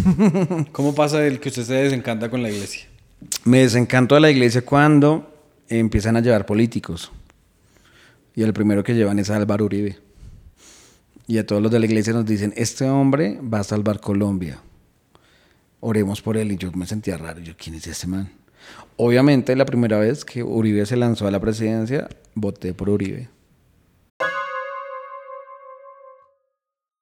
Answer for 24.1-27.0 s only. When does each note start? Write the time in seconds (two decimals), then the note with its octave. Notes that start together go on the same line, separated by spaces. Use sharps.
24.20 C5 C#5 D#6 F#6 G#6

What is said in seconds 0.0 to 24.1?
¿Cómo pasa el que usted se desencanta con la iglesia? Me desencanto de la iglesia cuando empiezan a llevar políticos. Y el primero que llevan es a Álvaro Uribe. Y a todos los de la iglesia nos dicen, este hombre va a salvar Colombia. Oremos por él. Y yo me sentía raro. Yo, ¿quién es ese man? Obviamente, la primera vez que Uribe se lanzó a la presidencia, voté por Uribe.